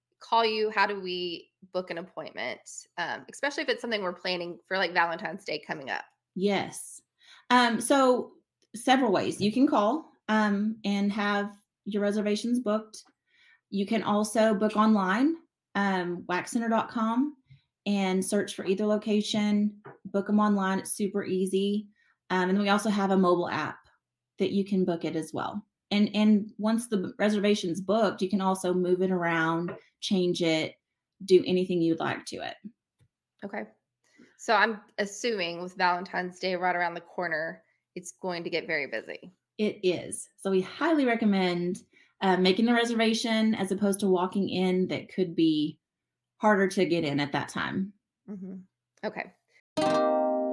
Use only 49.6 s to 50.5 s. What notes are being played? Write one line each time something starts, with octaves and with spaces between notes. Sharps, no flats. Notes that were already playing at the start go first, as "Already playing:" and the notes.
A#3 C4 D#4 G4 C5